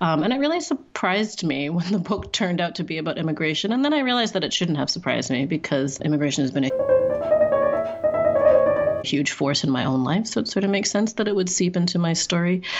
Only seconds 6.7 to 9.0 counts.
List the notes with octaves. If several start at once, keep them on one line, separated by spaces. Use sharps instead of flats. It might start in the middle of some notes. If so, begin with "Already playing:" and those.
Already playing: C5
C#5
C5
C5
D5
E5
D#5
D#5
C#5
D5
E5
D#5
E5
D#5
C#5
D5
D#5
C5
C#5
D5
D5
D#5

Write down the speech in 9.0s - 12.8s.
huge force in my own life. So it sort of makes sense that it would seep into my story.